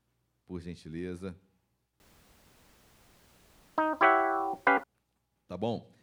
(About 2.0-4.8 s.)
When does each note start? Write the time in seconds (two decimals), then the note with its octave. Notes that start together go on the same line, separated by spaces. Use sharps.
3.78 D#4
4.01 E4 G4 C#5 E5 F#5
4.67 C#4 G4 B4 F5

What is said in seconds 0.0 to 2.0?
por gentileza.